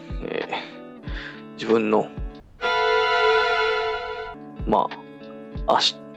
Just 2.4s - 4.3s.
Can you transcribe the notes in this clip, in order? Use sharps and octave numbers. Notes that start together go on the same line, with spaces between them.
A4 B4 F5 F#5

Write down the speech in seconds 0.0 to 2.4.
えー、自分の、